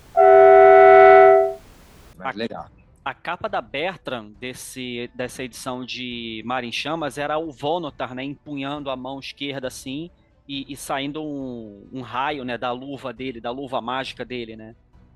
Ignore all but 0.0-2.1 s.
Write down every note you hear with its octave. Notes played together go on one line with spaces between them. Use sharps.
G4 E5 F#5